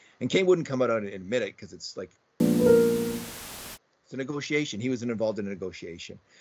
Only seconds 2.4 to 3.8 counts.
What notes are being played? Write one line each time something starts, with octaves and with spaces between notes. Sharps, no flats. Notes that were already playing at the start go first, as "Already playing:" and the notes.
Already playing: A#2 F3 G#3 B3 D4
B4
A#4